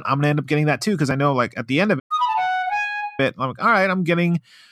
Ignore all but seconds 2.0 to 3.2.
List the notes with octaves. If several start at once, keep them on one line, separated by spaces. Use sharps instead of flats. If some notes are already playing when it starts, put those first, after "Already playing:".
D#6
B5
A5
F#5
F#5
G#5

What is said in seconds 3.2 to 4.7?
it, I'm like, all right, I'm getting